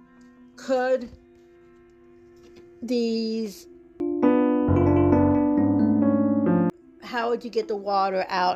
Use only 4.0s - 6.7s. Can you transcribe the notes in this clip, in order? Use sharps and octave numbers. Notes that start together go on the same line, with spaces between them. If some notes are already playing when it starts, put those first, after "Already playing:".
Already playing: D4 F4
B3 D4
F#1
F4
D4
F4
B3 D4
D4
G#2 C#4
A3
C#4
F3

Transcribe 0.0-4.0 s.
Could these